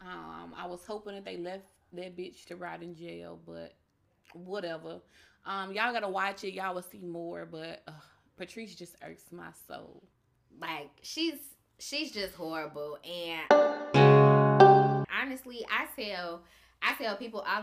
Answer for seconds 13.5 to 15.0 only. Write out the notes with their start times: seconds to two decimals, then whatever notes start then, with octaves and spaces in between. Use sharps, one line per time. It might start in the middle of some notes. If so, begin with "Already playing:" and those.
13.51 D4
13.94 C#3 G#3 F#4
14.60 G4